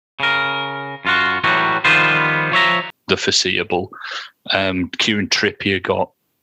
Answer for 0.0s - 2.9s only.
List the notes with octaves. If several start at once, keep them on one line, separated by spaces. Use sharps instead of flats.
C#3 A#4
F#2 F4 F#4
A2 E3 F#3 G3 F#4
D#3 F3 G3 B3 F4 C5
F3 C#5 E5 A#5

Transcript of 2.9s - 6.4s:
the foreseeable. Um, Kieran Trippier got